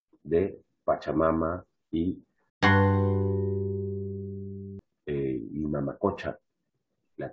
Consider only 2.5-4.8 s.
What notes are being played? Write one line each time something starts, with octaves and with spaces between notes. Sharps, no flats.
G2 F#4 C6